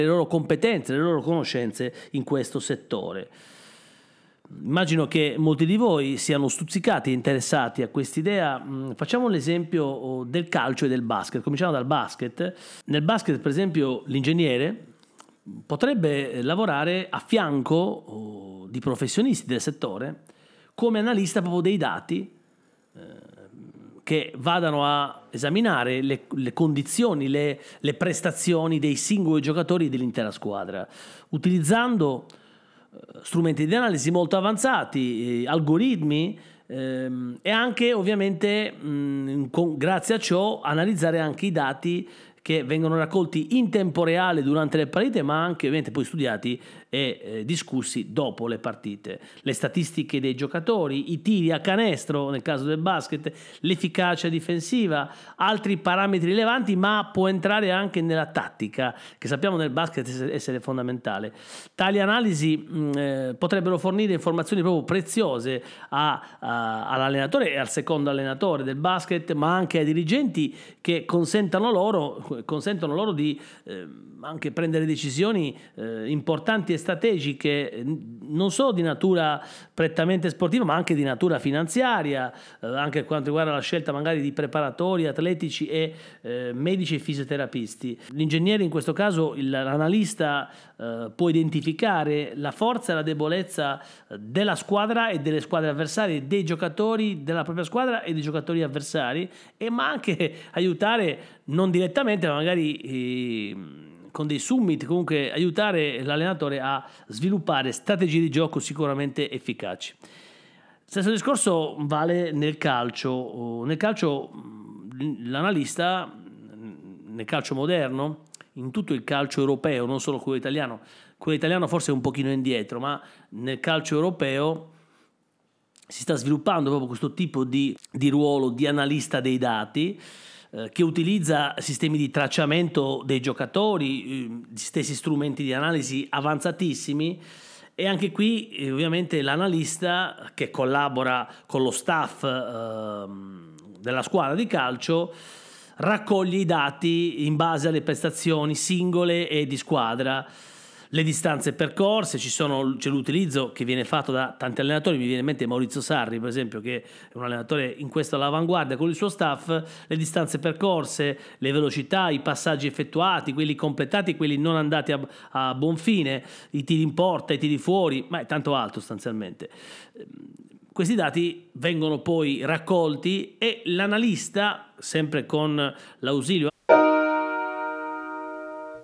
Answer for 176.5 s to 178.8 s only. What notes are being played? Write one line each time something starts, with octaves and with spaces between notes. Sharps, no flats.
D#4 F#4 A#4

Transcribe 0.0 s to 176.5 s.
loro competenze, le loro conoscenze in questo settore. Immagino che molti di voi siano stuzzicati e interessati a quest'idea. Mm, facciamo l'esempio oh, del calcio e del basket. Cominciamo dal basket. Nel basket, per esempio, l'ingegnere potrebbe lavorare a fianco oh, di professionisti del settore come analista proprio dei dati eh, che vadano a esaminare le, le condizioni, le, le prestazioni dei singoli giocatori dell'intera squadra, utilizzando strumenti di analisi molto avanzati, eh, algoritmi ehm, e anche ovviamente mh, con, grazie a ciò analizzare anche i dati che vengono raccolti in tempo reale durante le partite, ma anche ovviamente poi studiati e eh, discussi dopo le partite. Le statistiche dei giocatori, i tiri a canestro nel caso del basket, l'efficacia difensiva, altri parametri rilevanti, ma può entrare anche nella tattica, che sappiamo nel basket essere fondamentale. Tali analisi mh, eh, potrebbero fornire informazioni proprio preziose a, a, all'allenatore e al secondo allenatore del basket, ma anche ai dirigenti che consentano loro consentono loro di eh, anche prendere decisioni eh, importanti e strategiche, non solo di natura prettamente sportiva, ma anche di natura finanziaria, eh, anche quanto riguarda la scelta magari di preparatori, atletici e eh, medici e fisioterapisti. L'ingegnere in questo caso, l'analista eh, può identificare la forza e la debolezza della squadra e delle squadre avversarie, dei giocatori della propria squadra e dei giocatori avversari, e ma anche aiutare non direttamente, ma magari eh, con dei summit, comunque aiutare l'allenatore a sviluppare strategie di gioco sicuramente efficaci. Stesso discorso vale nel calcio. Nel calcio l'analista, nel calcio moderno, in tutto il calcio europeo, non solo quello italiano, quello italiano forse è un pochino indietro, ma nel calcio europeo si sta sviluppando proprio questo tipo di, di ruolo di analista dei dati eh, che utilizza sistemi di tracciamento dei giocatori, eh, gli stessi strumenti di analisi avanzatissimi. E anche qui eh, ovviamente l'analista che collabora con lo staff ehm, della squadra di calcio raccoglie i dati in base alle prestazioni singole e di squadra le distanze percorse, sono, c'è l'utilizzo che viene fatto da tanti allenatori, mi viene in mente Maurizio Sarri per esempio che è un allenatore in questo all'avanguardia con il suo staff, le distanze percorse, le velocità, i passaggi effettuati, quelli completati, quelli non andati a, a buon fine, i tiri in porta, i tiri fuori, ma è tanto altro sostanzialmente. Questi dati vengono poi raccolti e l'analista, sempre con l'ausilio